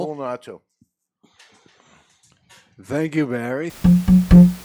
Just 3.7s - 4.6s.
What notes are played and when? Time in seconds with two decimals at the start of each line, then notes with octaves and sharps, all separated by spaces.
3.84 F3
4.08 F#3
4.31 F3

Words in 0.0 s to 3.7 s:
fool not to. Thank you, Barry.